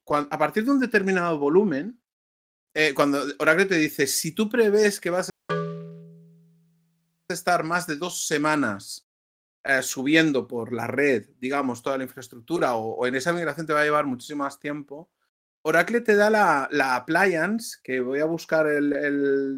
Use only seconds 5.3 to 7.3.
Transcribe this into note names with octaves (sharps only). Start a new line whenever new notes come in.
E3 G#4 B4 D6